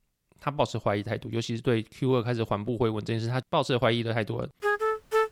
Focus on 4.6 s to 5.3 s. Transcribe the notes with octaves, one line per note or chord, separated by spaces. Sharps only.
G#4
A4
A4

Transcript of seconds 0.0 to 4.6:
他抱持怀疑态度，尤其是对 Q 二开始缓步回稳这件事，他抱持怀疑的态度。